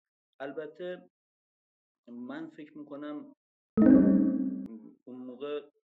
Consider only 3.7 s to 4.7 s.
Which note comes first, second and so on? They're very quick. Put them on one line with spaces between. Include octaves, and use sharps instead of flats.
A3 D#4 C4 C#4 G3